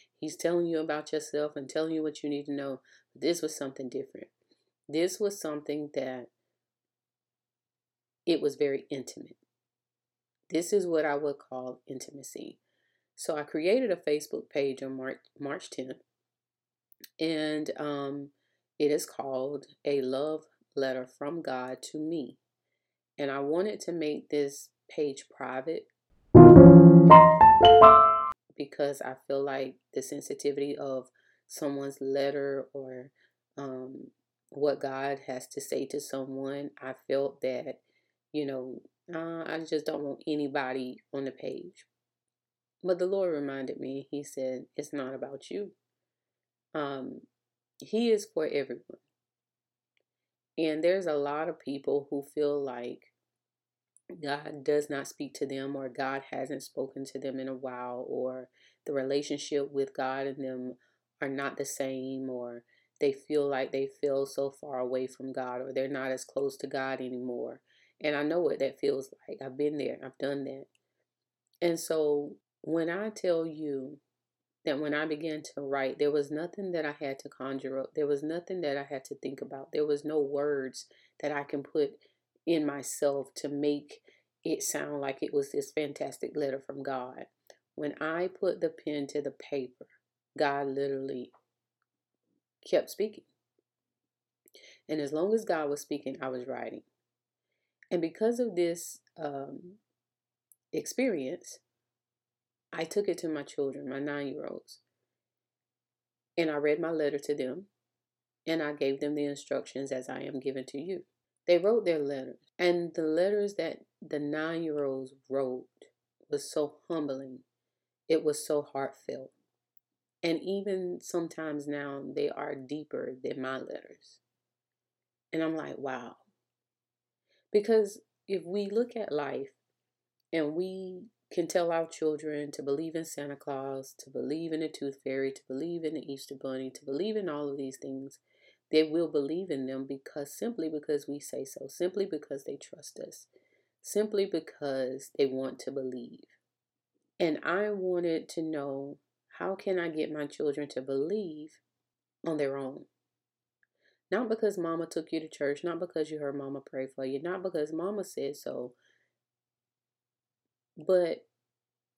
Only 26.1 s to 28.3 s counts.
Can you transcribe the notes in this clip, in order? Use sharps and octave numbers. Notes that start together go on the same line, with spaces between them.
B2 D#3 E4 F4
E3 F3 C#4
D#5 A#5 C6
A5
A4 F5 F#7
E5 C6 D6 E6